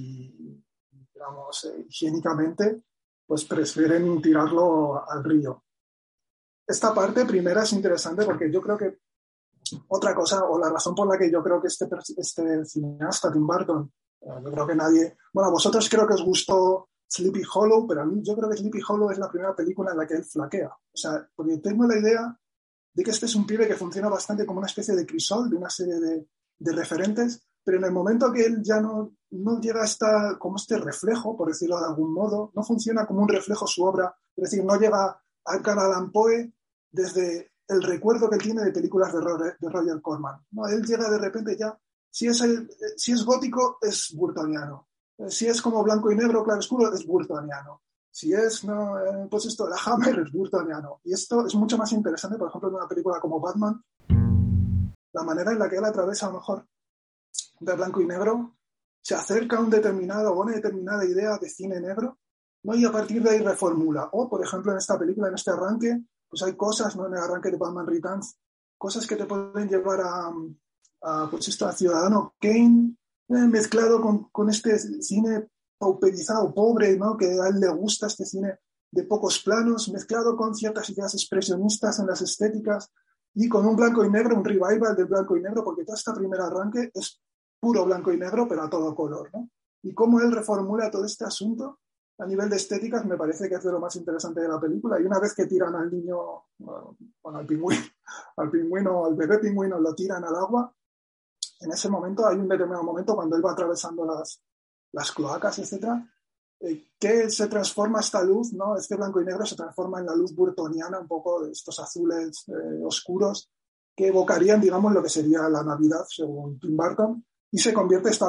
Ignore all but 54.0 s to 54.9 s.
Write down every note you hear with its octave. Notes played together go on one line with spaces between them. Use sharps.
F1 F#2 A#2